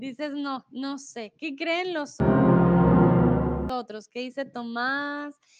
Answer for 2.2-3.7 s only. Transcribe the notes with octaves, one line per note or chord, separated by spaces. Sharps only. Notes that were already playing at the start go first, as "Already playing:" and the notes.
Already playing: C#2 C3 D#3 F3
C#2 B2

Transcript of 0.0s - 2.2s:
dices no, no sé. ¿Qué creen los